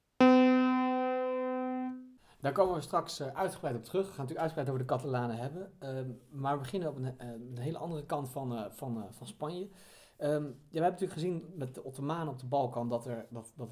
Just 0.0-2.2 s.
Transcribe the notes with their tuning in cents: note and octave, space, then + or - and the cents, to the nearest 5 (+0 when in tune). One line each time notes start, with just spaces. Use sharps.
C4 -45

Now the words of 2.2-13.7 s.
Daar komen we straks uitgebreid op terug. We gaan natuurlijk uitgebreid over de Catalanen hebben. Um, maar we beginnen op een, een hele andere kant van, uh, van, uh, van Spanje. Um, ja, we hebben natuurlijk gezien met de Ottomanen op de Balkan dat er, dat, dat